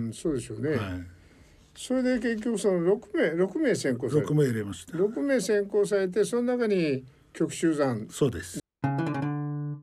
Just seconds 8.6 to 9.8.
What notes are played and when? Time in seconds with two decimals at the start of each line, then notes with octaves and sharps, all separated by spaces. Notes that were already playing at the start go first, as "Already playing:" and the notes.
8.84 C#3
8.98 E3
9.06 D3
9.14 C#3
9.22 D3